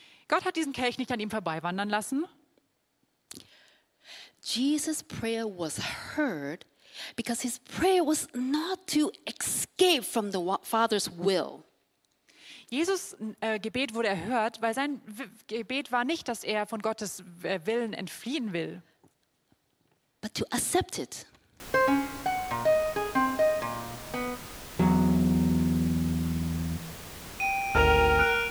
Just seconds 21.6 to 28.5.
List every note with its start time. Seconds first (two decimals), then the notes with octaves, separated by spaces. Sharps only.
21.74 C5
21.87 C#4
22.26 F#5
22.51 A#2
22.65 D#5
22.96 G#4
23.15 C4
23.39 D#5
23.62 A#2
24.14 B3
24.79 E2 F#3
27.40 G5 D#7
27.75 G#1 D2 A#4 F6 F7
28.19 F6 F#6 D7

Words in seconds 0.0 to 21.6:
Gott hat diesen Kelch nicht an ihm vorbeiwandern lassen. Jesus' prayer was heard because his prayer was not to escape from the Father's will. Jesus äh, Gebet wurde erhört, weil sein W- Gebet war nicht, dass er von Gottes äh, Willen entfliehen will, but to accept it.